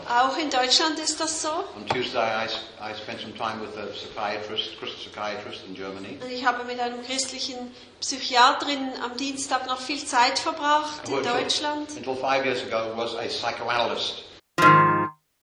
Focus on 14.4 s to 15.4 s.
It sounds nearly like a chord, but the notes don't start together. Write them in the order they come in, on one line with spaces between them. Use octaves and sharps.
F3 G#2 D#3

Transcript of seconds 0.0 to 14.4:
Auch in Deutschland ist das so. On Tuesday, I, s- I spent some time with a psychiatrist, Christian psychiatrist in Germany, Und Ich habe mit einem christlichen Psychiaterin am Dienstag noch viel Zeit verbracht in Deutschland. until five years ago was a psychoanalyst.